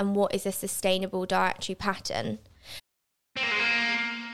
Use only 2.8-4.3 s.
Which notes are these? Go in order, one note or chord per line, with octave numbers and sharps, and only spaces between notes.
C4
A#3
G#3
A#3